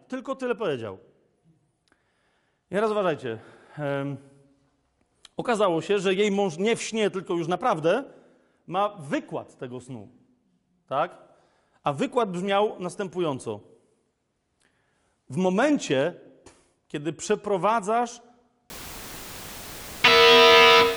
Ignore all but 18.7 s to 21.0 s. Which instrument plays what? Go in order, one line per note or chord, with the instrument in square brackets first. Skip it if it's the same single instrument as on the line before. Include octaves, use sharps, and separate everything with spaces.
[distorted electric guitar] B3 E5 [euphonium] A#4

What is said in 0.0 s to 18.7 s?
Tylko tyle powiedział. I teraz uważajcie. okazało się, że jej mąż nie w śnie, tylko już naprawdę ma wykład tego snu. Tak? A wykład brzmiał następująco. W momencie, kiedy przeprowadzasz